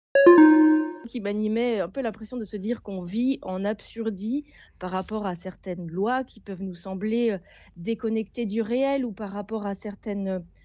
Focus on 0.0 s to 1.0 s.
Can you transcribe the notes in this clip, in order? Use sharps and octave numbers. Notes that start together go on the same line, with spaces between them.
C#5
F4
D#4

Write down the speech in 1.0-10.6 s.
qui m'animait, un peu l'impression de se dire qu'on vit en absurdie par rapport à certaines lois qui peuvent nous sembler euh, déconnectées du réel ou par rapport à certaines